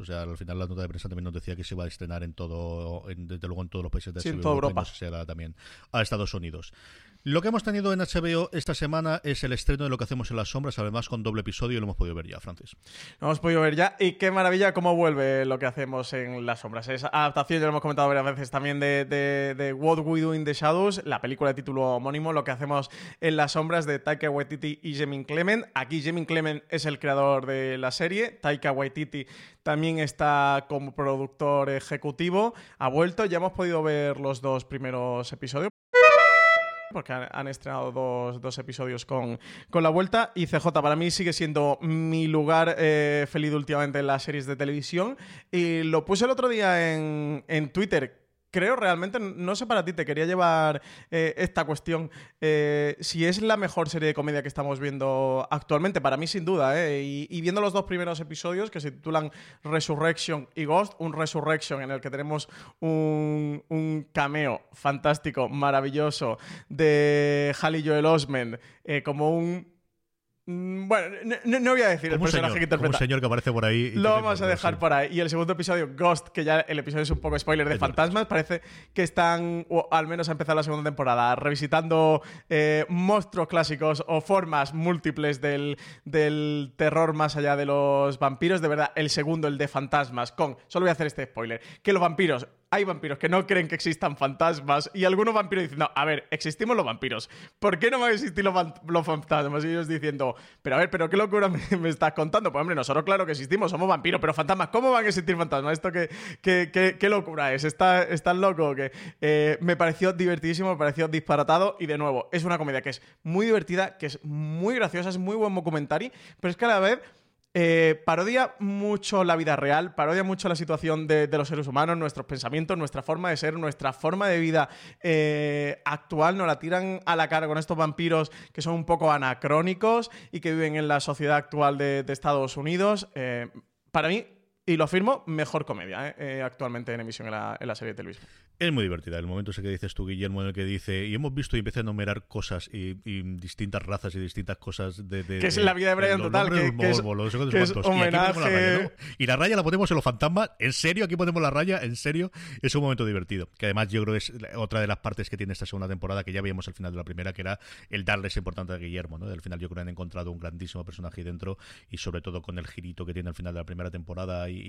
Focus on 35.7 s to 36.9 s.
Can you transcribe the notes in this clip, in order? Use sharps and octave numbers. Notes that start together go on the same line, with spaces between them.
B4
D#5
D5
E5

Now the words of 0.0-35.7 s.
O sea, al final la nota de prensa también nos decía que se va a estrenar en todo, desde luego en todos los países de sí, en toda Europa. No también a Estados Unidos. Lo que hemos tenido en HBO esta semana es el estreno de Lo que hacemos en las sombras, además con doble episodio, y lo hemos podido ver ya, Francis. Lo hemos podido ver ya, y qué maravilla cómo vuelve Lo que hacemos en las sombras. Es adaptación, ya lo hemos comentado varias veces también, de, de, What We Do in the Shadows, la película de título homónimo, Lo que hacemos en las sombras de Taika Waititi y Jemin Clement. Aquí Jemin Clement es el creador de la serie, Taika Waititi también está como productor ejecutivo, ha vuelto, ya hemos podido ver los dos primeros episodios,